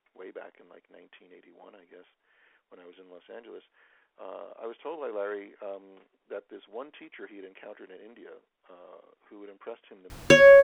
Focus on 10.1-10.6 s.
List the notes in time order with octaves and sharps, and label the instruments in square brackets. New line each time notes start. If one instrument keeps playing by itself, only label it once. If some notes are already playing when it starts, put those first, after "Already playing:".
[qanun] C#5